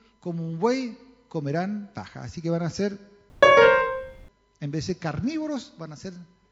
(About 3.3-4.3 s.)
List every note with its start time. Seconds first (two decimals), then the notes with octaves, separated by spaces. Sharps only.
3.42 C#5
3.57 A#4
3.62 C5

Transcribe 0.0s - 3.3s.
como un buey comerán paja. Así que van a ser,